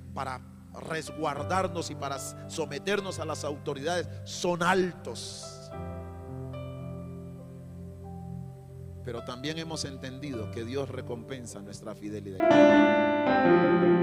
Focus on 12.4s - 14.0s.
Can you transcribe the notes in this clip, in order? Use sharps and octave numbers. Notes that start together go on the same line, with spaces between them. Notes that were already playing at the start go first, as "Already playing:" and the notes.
Already playing: E4 F4
D4
D4
C4
F3
F3
F3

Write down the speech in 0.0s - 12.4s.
para resguardarnos y para someternos a las autoridades son altos. Pero también hemos entendido que Dios recompensa nuestra fidelidad.